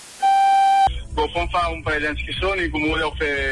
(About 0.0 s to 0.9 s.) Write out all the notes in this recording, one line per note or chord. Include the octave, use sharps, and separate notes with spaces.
G5